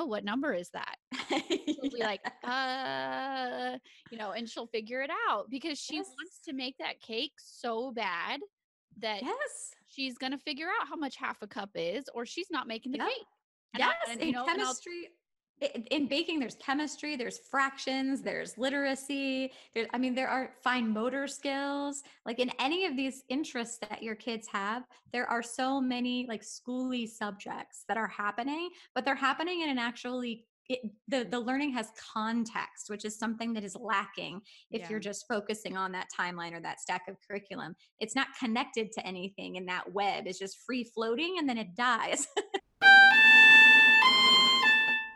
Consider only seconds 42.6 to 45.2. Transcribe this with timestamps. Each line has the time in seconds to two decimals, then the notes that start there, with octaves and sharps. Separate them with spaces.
42.82 G5
43.12 A5
44.03 C6
44.64 A5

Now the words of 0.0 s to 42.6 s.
What number is that? She'll be like, uh, you know, and she'll figure it out because she yes. wants to make that cake so bad that yes. she's gonna figure out how much half a cup is or she's not making the yep. cake. And yes I, and, in know, chemistry in baking there's chemistry there's fractions there's literacy there's i mean there are fine motor skills. Like in any of these interests that your kids have there are so many like schooly subjects that are happening but they're happening in an actually it, the the learning has context which is something that is lacking if yeah. you're just focusing on that timeline or that stack of curriculum. It's not connected to anything in that web. It's just free floating and then it dies.